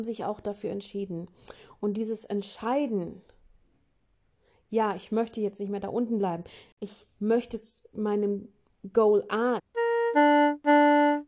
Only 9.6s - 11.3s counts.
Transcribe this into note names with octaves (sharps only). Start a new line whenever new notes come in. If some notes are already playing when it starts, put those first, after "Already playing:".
A#4
D4
D4